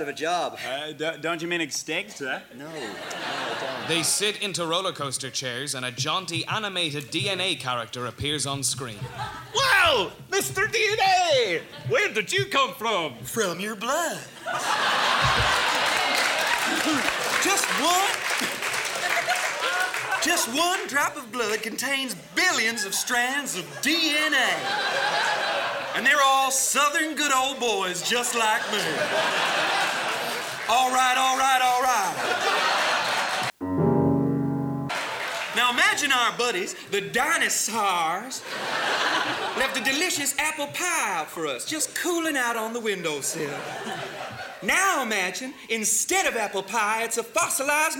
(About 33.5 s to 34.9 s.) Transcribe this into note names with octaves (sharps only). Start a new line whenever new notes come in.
F#2
C#3 E3 G3 A#3
F#2